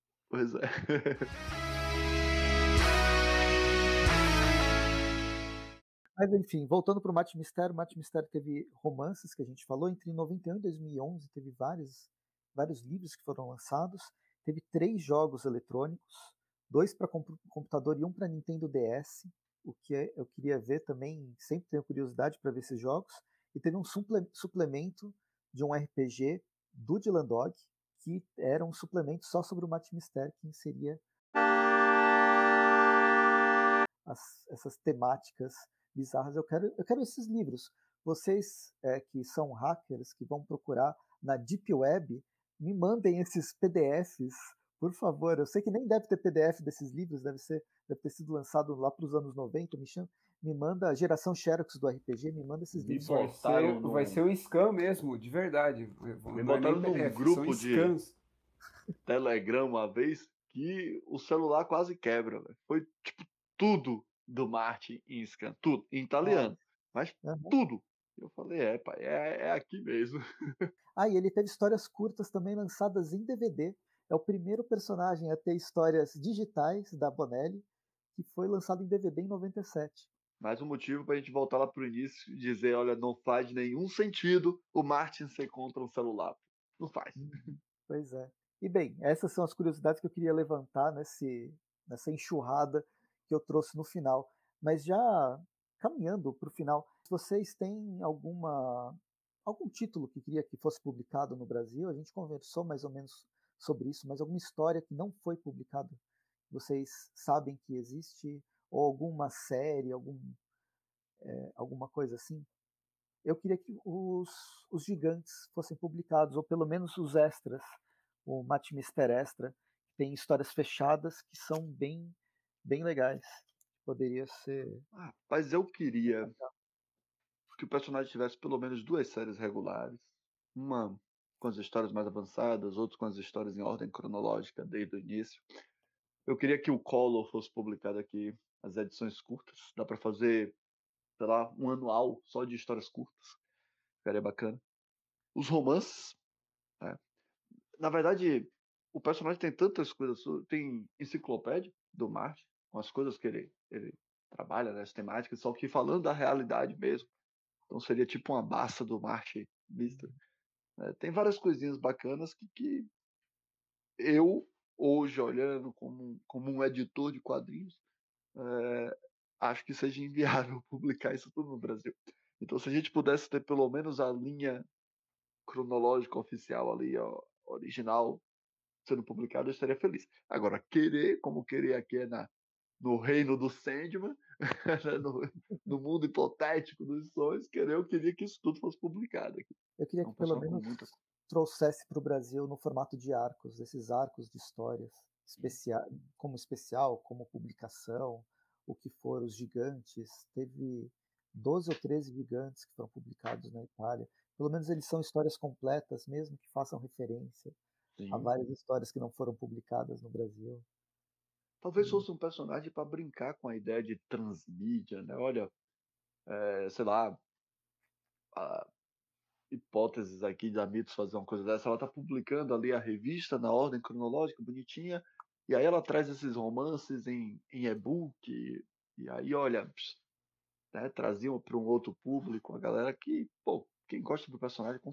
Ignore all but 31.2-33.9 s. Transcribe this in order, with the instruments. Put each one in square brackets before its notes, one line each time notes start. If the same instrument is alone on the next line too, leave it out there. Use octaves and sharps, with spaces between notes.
[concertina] A#3 D4 G4 A5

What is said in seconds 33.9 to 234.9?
as, essas temáticas bizarras. Eu quero, eu quero esses livros, vocês é, que são hackers, que vão procurar na Deep Web, me mandem esses PDFs, por favor. Eu sei que nem deve ter PDF desses livros, deve, ser, deve ter sido lançado lá para os anos 90. Me, chama, me manda a geração Xerox do RPG, me manda esses livros. Vai ser, no... vai ser um scan mesmo, de verdade. Me botaram num PDF, grupo de Telegram uma vez que o celular quase quebra. Véio. Foi tipo tudo do Martin em scan, tudo, em italiano. Ah. Mas uhum. tudo, eu falei, é, pai, é, é aqui mesmo. ah, e ele teve histórias curtas também lançadas em DVD. É o primeiro personagem a ter histórias digitais da Bonelli, que foi lançado em DVD em 97. Mais um motivo para a gente voltar lá para o início e dizer: olha, não faz nenhum sentido o Martin ser contra um celular. Não faz. Pois é. E bem, essas são as curiosidades que eu queria levantar nesse, nessa enxurrada que eu trouxe no final. Mas já caminhando para o final, vocês têm alguma algum título que queria que fosse publicado no Brasil? A gente conversou mais ou menos sobre isso, mas alguma história que não foi publicada, vocês sabem que existe ou alguma série, algum é, alguma coisa assim? Eu queria que os, os gigantes fossem publicados, ou pelo menos os extras, o Matmister Extra, que tem histórias fechadas que são bem, bem legais. Poderia ser. Ah, mas eu queria que o personagem tivesse pelo menos duas séries regulares. Uma com as histórias mais avançadas, outra com as histórias em ordem cronológica desde o início. Eu queria que o Color fosse publicado aqui, as edições curtas. Dá para fazer, sei lá, um anual só de histórias curtas. Ficaria bacana. Os romances. É. Na verdade, o personagem tem tantas coisas. Tem enciclopédia do Marte, com as coisas que ele, ele trabalha, né, as temáticas, só que falando da realidade mesmo. Então seria tipo uma baça do Marte Mister. É, tem várias coisinhas bacanas que, que eu, hoje, olhando como, como um editor de quadrinhos, é, acho que seja inviável publicar isso tudo no Brasil. Então, se a gente pudesse ter pelo menos a linha cronológica oficial ali, ó, original, sendo publicada, eu estaria feliz. Agora, querer, como querer aqui é na, no reino do Sandman, né, no, no, mundo hipotético dos sonhos, querer, eu queria que isso tudo fosse publicado aqui. Eu queria que pelo menos muita... trouxesse para o Brasil no formato de arcos, esses arcos de histórias, especial, como especial, como publicação, o que for, os gigantes. Teve 12 ou 13 gigantes que foram publicados na Itália. Pelo menos eles são histórias completas, mesmo que façam referência Sim. a várias histórias que não foram publicadas no Brasil. Talvez fosse um personagem para brincar com a ideia de transmídia, né? Olha, é, sei lá, hipóteses aqui de Amitos fazer uma coisa dessa. Ela está publicando ali a revista na ordem cronológica, bonitinha, e aí ela traz esses romances em, em e-book, e aí, olha, né, traziam para um outro público, a galera que, pô, quem gosta do personagem com